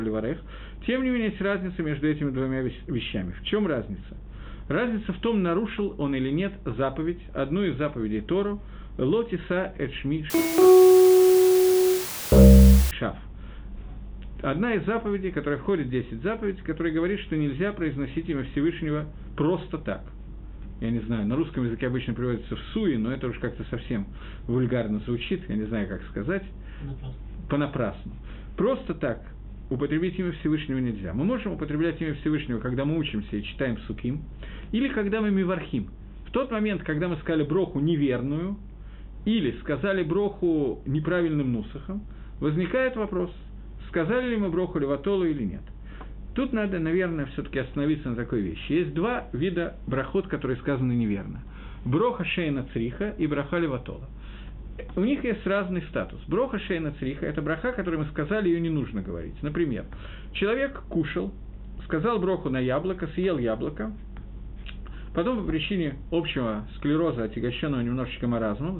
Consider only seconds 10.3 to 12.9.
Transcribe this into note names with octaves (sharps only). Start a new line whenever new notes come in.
E4
F#4
C2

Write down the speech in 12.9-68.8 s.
шаф». Одна из заповедей, которая входит в 10 заповедей, которая говорит, что нельзя произносить имя Всевышнего просто так– я не знаю, на русском языке обычно приводится в суе, но это уже как-то совсем вульгарно звучит, я не знаю, как сказать. Понапрасну. Понапрасну. Просто так употребить имя Всевышнего нельзя. Мы можем употреблять имя Всевышнего, когда мы учимся и читаем суким, или когда мы мивархим. В тот момент, когда мы сказали броху неверную, или сказали броху неправильным нусахом, возникает вопрос, сказали ли мы броху Леватолу или нет– Тут надо, наверное, все-таки остановиться на такой вещи. Есть два вида брахот, которые сказаны неверно. Броха шейна цриха и браха леватола. У них есть разный статус. Броха шейна цриха– это браха, которую мы сказали, ее не нужно говорить. Например, человек кушал, сказал броху на яблоко, съел яблоко, потом по причине общего склероза, отягощенного немножечко маразмом,